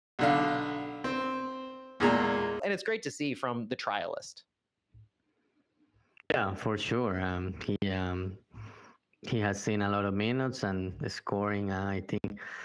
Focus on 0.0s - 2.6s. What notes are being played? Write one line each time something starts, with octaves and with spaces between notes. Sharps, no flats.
B1 D3 F5
C4
E2 A#2 G#3 A#5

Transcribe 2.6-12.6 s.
And it's great to see from the trialist. Yeah, for sure. Um, he um, he has seen a lot of minutes and scoring. Uh, I think